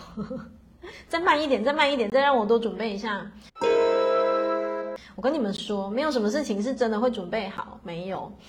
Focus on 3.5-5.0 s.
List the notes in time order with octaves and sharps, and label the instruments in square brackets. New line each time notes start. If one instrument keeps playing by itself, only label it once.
[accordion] G#3 E4 [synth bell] G#4 A#4 A#5 [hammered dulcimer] C5 [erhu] E6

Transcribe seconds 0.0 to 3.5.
呵呵，再慢一点，再慢一点，再让我多准备一下。